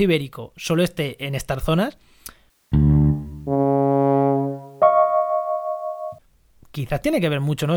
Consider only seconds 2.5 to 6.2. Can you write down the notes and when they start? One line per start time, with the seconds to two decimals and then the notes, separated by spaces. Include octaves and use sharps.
2.73 D2
3.48 C#3
4.82 D#5 F5 C#6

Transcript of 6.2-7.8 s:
quizás tiene que ver mucho, ¿no?